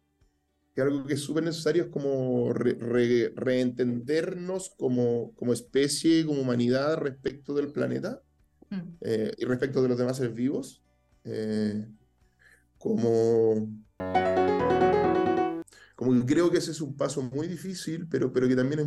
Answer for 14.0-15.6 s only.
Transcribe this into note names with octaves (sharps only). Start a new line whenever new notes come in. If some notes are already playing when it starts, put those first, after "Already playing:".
Already playing: F#2
F#3 F#5
E5
C#4 F#4
G#4
E1 B4
F#4
F#3 F#4
G#4
E3 F#4
F#4
E3 F#4
F#4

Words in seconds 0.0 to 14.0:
que algo que es súper necesario es como reentendernos como, como especie, como humanidad respecto del planeta mm. eh, y respecto de los demás seres vivos. como